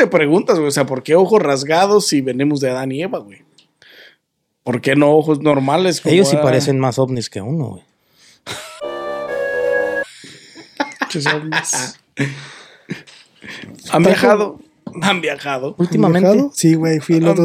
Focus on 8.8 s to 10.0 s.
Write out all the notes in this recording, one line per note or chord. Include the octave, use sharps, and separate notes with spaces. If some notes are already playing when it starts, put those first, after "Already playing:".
C#2 D5
C#2
E2 C#5
E2
G#2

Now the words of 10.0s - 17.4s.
Muchos ovnis. ¿Han viajado? Han viajado. Últimamente... ¿Viajado? Sí, güey, fui el Han otro